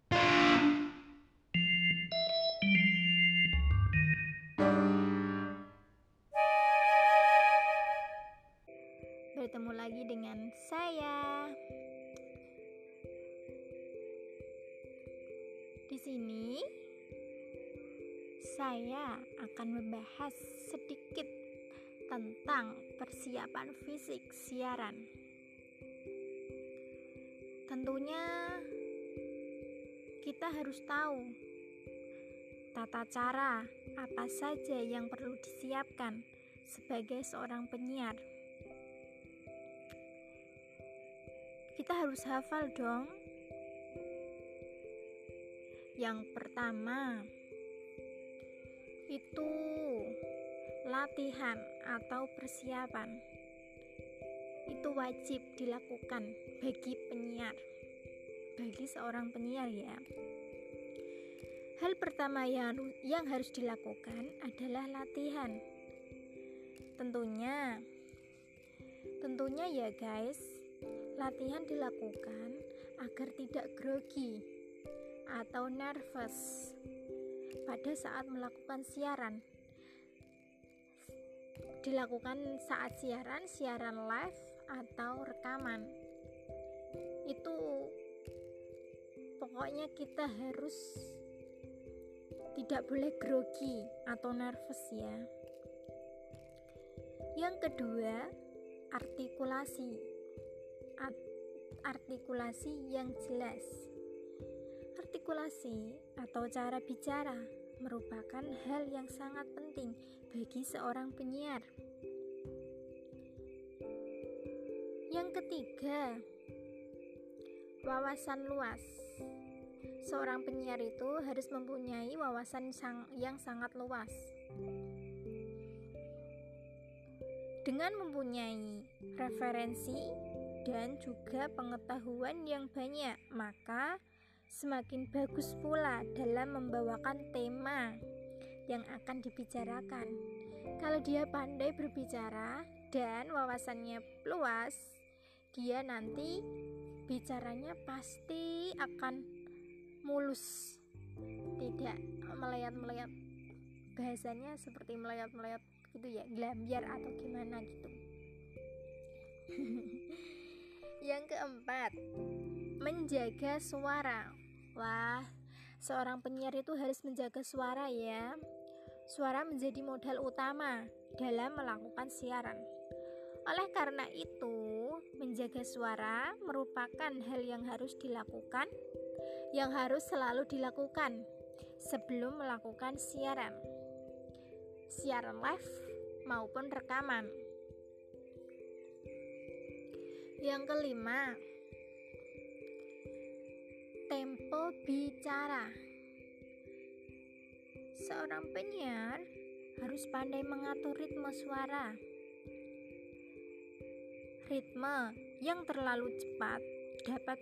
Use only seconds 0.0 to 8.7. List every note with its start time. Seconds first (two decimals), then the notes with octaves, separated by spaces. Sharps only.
0.12 D4 F4
1.55 F3
2.12 E5
2.29 E5
2.62 G3
2.75 F3
3.53 C#2
3.71 G2
3.93 D#3
4.58 G#2 G3 D4
6.34 D5 D#5 G#5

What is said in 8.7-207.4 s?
Bertemu lagi dengan saya. Di sini saya akan membahas sedikit tentang persiapan fisik siaran. Tentunya kita harus tahu tata cara apa saja yang perlu disiapkan sebagai seorang penyiar. Kita harus hafal dong. Yang pertama itu latihan atau persiapan. Itu wajib dilakukan bagi penyiar. Bagi seorang penyiar ya. Hal pertama yang, yang harus dilakukan adalah latihan. Tentunya, tentunya ya guys, latihan dilakukan agar tidak grogi atau nervous pada saat melakukan siaran. Dilakukan saat siaran, siaran live atau rekaman. Itu pokoknya kita harus tidak boleh grogi atau nervous ya. Yang kedua, artikulasi. artikulasi yang jelas. Artikulasi atau cara bicara merupakan hal yang sangat penting bagi seorang penyiar. Yang ketiga, wawasan luas seorang penyiar itu harus mempunyai wawasan sang, yang sangat luas. Dengan mempunyai referensi dan juga pengetahuan yang banyak, maka semakin bagus pula dalam membawakan tema yang akan dibicarakan. Kalau dia pandai berbicara dan wawasannya luas, dia nanti bicaranya pasti akan mulus. Tidak melayat-melayat bahasanya seperti melayat-melayat gitu ya gelambiar atau gimana gitu. Yang keempat menjaga suara. Wah seorang penyiar itu harus menjaga suara ya. Suara menjadi modal utama dalam melakukan siaran. Oleh karena itu menjaga suara merupakan hal yang harus dilakukan yang harus selalu dilakukan sebelum melakukan siaran, siaran live maupun rekaman. Yang kelima, tempo bicara. Seorang penyiar harus pandai mengatur ritme suara. Ritme yang terlalu cepat dapat